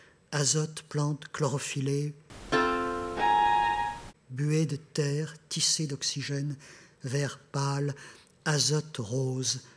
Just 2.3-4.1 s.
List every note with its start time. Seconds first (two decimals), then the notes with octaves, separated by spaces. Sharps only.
2.52 C4 F4 A4
3.17 G#5 A#5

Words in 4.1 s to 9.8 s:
buée de terre tissée d'oxygène, vert pâle, azote rose,